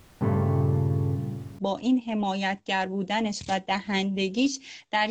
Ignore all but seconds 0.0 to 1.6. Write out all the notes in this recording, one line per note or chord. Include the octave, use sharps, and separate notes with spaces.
G2 A#2 C#3 A3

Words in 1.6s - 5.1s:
با این حمایتگر بودنش و دهندگیش در